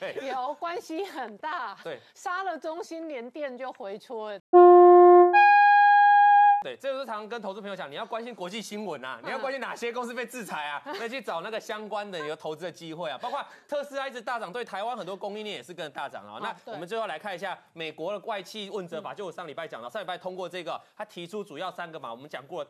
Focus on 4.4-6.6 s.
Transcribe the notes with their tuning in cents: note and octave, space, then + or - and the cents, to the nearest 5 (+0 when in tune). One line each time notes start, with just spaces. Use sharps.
F4 +25
G#5 -25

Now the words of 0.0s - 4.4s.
有关系很大。对，杀了中兴，连电就回春。